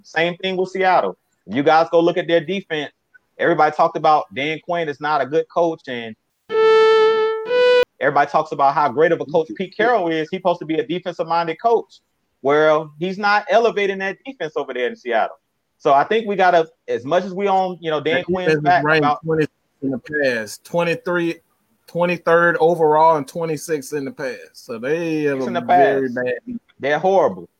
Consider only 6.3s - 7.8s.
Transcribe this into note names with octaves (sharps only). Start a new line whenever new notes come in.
A4
B4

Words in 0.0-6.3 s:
Same thing with Seattle. If you guys go look at their defense, everybody talked about Dan Quinn is not a good coach, and